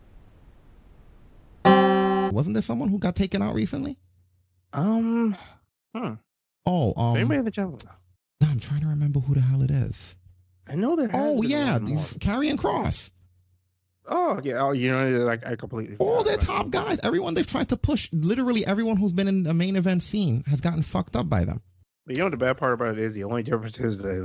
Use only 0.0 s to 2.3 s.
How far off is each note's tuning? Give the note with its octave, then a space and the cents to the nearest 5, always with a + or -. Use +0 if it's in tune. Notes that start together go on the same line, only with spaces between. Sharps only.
G3 -35 C4 +0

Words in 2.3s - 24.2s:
Wasn't there someone who got taken out recently? Um, hmm. Oh, um, Anybody in the no, I'm trying to remember who the hell it is. I know there. Oh yeah, more. Karrion Kross. Oh yeah. Oh, you know, like I completely. All their top guys, everyone they've tried to push, literally everyone who's been in the main event scene has gotten fucked up by them. But you know the bad part about it is the only difference is that at